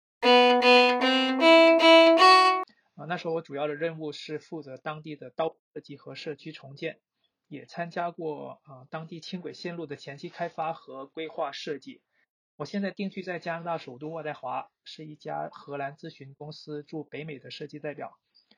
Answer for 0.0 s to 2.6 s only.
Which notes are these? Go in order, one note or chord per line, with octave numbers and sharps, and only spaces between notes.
B3
B3
C4
E4
E4
F#4